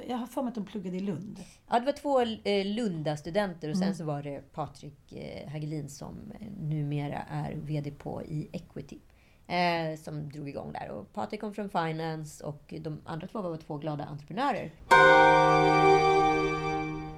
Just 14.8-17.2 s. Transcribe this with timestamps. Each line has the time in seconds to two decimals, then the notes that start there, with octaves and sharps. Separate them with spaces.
14.91 D#3 G4 A#4 C5 F#5 G5 D6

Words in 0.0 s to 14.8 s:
Jag har för mig att de pluggade i Lund. Ja, det var två eh, Lunda-studenter och sen så var det Patrik eh, Hagelin som numera är VD på i Equity. Eh, som drog igång där. Och Patrik kom från Finance och de andra två var två glada entreprenörer.